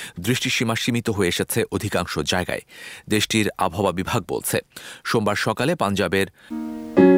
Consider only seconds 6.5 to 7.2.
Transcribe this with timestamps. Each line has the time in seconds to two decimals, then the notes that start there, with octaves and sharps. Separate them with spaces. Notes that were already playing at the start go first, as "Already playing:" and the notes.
Already playing: A#3 D#4
6.97 F#3 C#4